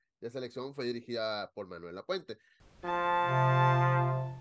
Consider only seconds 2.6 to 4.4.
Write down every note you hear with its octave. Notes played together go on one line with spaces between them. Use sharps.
F3 A5
C3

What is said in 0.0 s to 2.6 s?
La selección fue dirigida por Manuel Puente